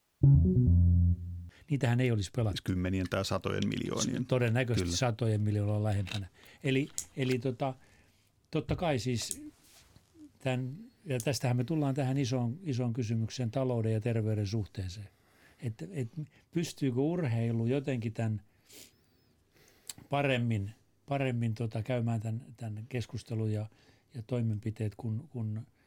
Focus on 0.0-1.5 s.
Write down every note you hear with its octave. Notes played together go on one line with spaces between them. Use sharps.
C#3
E2
F#3
B2
F2